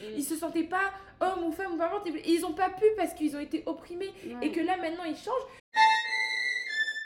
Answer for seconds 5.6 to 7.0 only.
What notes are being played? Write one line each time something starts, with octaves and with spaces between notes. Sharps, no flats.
A5 A#6 C7
B6 C7
A6